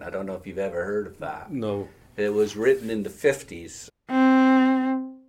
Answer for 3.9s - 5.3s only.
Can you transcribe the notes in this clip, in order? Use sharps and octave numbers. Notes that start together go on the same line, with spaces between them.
C4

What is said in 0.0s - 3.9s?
I don't know if you've ever heard of that. No. It was written in the 50s.